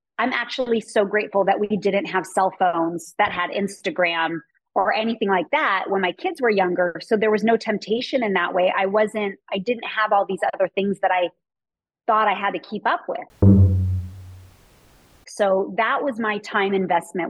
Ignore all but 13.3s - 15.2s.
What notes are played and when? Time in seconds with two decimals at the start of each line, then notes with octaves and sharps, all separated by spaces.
13.42 G2
13.54 F#2